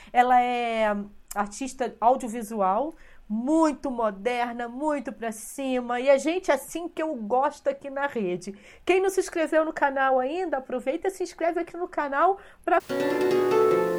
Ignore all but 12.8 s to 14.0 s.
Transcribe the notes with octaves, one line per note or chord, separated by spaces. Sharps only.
B2 C#4
D4
A3 F4
F#4
B2 G#4
A3 A4
F3